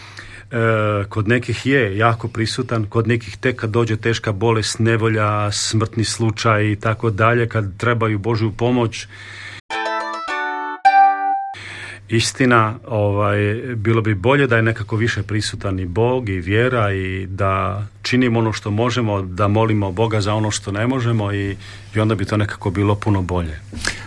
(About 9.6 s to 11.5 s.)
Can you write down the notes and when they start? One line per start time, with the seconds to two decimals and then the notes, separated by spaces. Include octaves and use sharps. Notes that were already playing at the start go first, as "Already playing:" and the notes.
9.70 A3 C4 E4 A4 G5
9.85 E5
10.00 D5
10.13 E5
10.28 D4 F#4 A4 F#5
10.85 D4 G4 G5